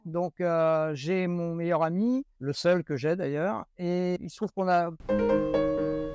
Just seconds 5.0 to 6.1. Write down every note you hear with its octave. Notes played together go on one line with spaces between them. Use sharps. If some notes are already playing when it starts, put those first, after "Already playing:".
G#2 C5
A#4
D#3 C5
D#3 C#5
D#3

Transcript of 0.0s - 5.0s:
Donc, j'ai mon meilleur ami, le seul que j'ai d'ailleurs, et il se trouve qu'on a